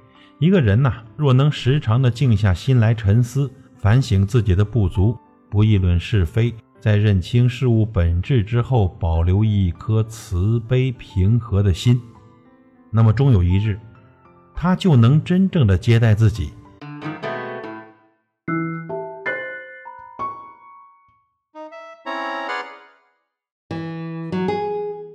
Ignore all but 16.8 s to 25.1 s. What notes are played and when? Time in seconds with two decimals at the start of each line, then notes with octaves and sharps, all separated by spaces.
16.81 D3
17.02 G#2 D3 D#3 F3
17.23 B2 G#3 A3 B3 C4
17.64 A2
18.48 E3 E6 F#6 C7
18.89 G4 E5 A5
19.26 C5 F#6 A6 C7
19.85 A#5 B5
20.19 C#6
21.54 D#4
21.71 E5
22.06 C4 C#4 E4 C#5 A#5
22.48 G#4 B4 D5 F#5 C6 F6
23.71 E3
24.32 F#3
24.48 G#4